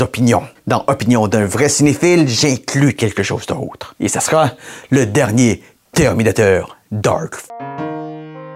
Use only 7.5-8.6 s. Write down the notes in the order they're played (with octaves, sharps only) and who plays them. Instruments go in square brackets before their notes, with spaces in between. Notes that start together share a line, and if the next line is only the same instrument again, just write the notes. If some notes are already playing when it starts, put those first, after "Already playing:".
Already playing: [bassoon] A#3
[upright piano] C#3
D#3
[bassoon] C4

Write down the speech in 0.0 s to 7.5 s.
opinions. Dans Opinion d'un vrai cinéphile, j'inclus quelque chose d'autre. Et ça sera le dernier Terminator Dark